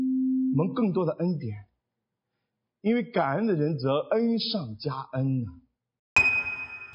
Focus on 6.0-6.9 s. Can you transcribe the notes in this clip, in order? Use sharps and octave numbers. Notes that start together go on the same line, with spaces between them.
D#7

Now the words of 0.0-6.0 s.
蒙更多的恩典。因为感恩的人则恩上加恩呢。